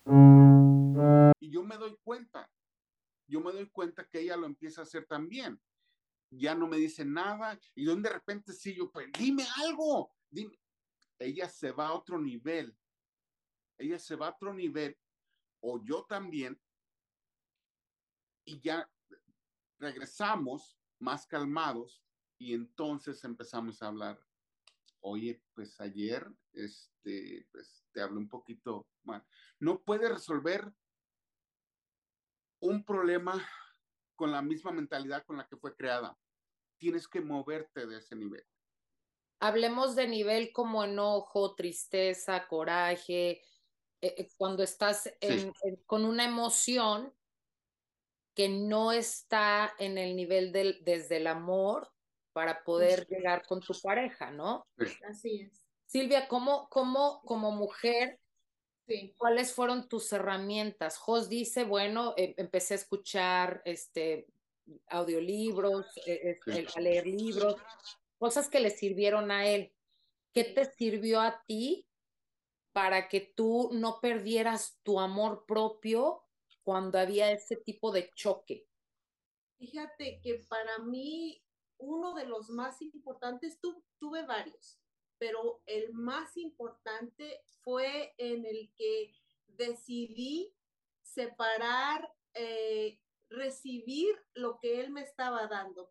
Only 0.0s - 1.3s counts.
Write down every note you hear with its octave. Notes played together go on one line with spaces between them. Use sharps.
C#3
D3